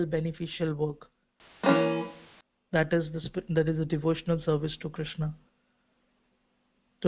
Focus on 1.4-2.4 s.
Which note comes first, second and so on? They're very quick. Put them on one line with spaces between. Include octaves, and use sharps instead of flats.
A#3 C#4 E3